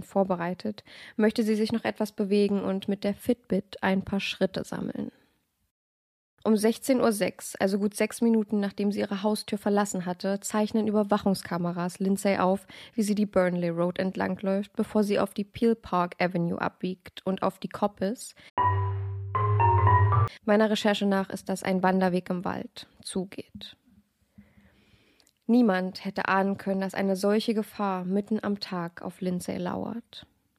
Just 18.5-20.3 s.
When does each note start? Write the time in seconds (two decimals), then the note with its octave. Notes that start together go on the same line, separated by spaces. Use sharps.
18.58 G2
19.35 G#2
19.60 F#2
19.78 G#2
19.87 G2
20.12 A#2